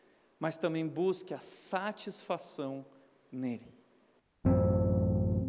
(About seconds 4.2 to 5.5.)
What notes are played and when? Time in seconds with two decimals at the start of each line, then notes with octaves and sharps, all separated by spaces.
4.45 A1 F#2 C4